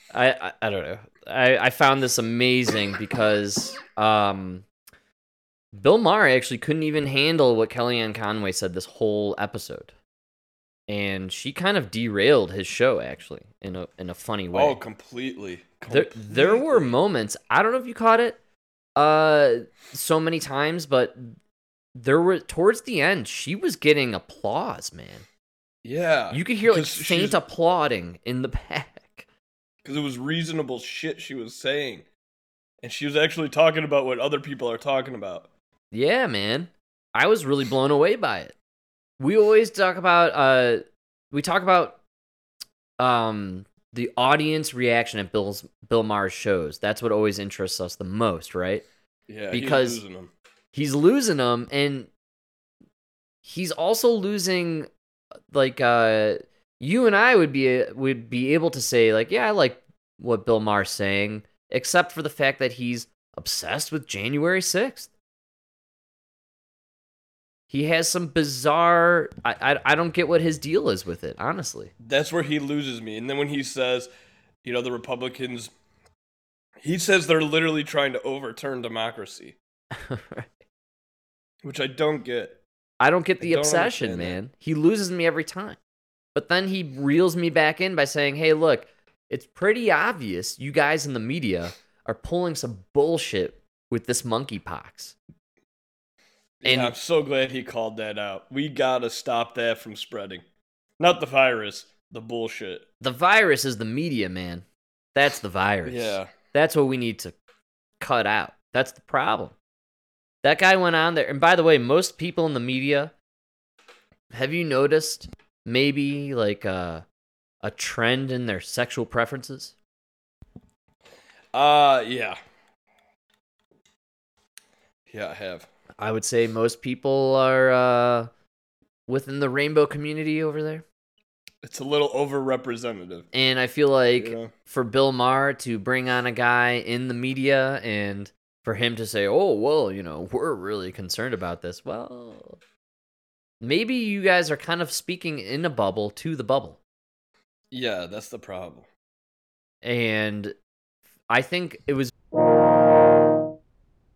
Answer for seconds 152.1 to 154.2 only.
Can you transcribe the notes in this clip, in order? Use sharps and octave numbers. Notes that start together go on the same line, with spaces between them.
A#2 D#3 F3 D#4 A#4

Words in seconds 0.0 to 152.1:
I, I I don't know. I I found this amazing because um Bill Maher actually couldn't even handle what Kellyanne Conway said this whole episode. And she kind of derailed his show actually in a in a funny way. Oh, completely. there there were moments, I don't know if you caught it uh so many times, but there were towards the end she was getting applause, man. Yeah. You could hear like 'Cause she's- faint applauding in the back. because it was reasonable shit she was saying. and she was actually talking about what other people are talking about. Yeah, man. I was really blown away by it. We always talk about uh we talk about um the audience reaction at Bill's Bill Maher's shows. That's what always interests us the most, right? Yeah, Because- he's losing them. He's losing them and he's also losing like uh you and I would be would be able to say like, yeah, I like what Bill Maher's saying, except for the fact that he's obsessed with January 6th. He has some bizarre I, I I don't get what his deal is with it, honestly. That's where he loses me. And then when he says, you know, the Republicans, he says they're literally trying to overturn democracy, which I don't get. I don't get the don't obsession, understand that. man. He loses me every time. But then he reels me back in by saying, "Hey, look, it's pretty obvious you guys in the media are pulling some bullshit with this monkeypox." And And- I'm so glad he called that out. We gotta stop that from spreading. Not the virus, the bullshit. The virus is the media, man. That's the virus. Yeah. That's what we need to cut out. That's the problem. That guy went on there. And by the way, most people in the media, have you noticed maybe like a, a trend in their sexual preferences? Uh yeah. Yeah, I have. I would say most people are uh, within the rainbow community over there. It's a little overrepresentative. And I feel like Yeah. for Bill Maher to bring on a guy in the media and for him to say, oh, well, you know, we're really concerned about this. Well, maybe you guys are kind of speaking in a bubble to the bubble. Yeah, that's the problem. And I think it was